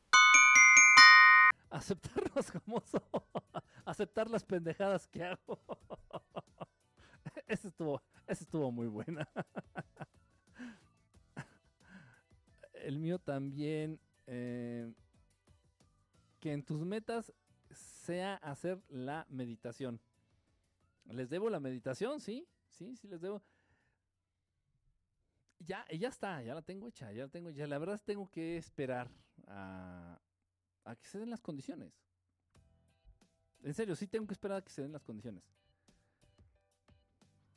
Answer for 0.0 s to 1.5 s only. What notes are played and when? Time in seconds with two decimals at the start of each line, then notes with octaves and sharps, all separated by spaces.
0.13 C6 D#6 F#6 C#7
0.34 D7
0.56 C7
0.77 D7
0.97 C6 D#6 F#6 A#6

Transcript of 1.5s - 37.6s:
aceptarnos como somos. Aceptar las pendejadas que hago. Ese estuvo, ese estuvo muy buena. El mío también. Eh, que en tus metas sea hacer la meditación. ¿Les debo la meditación? Sí, sí, sí les debo. Ya, ya está, ya la tengo hecha, ya la tengo, ya la verdad tengo que esperar a, a que se den las condiciones. En serio, sí tengo que esperar a que se den las condiciones.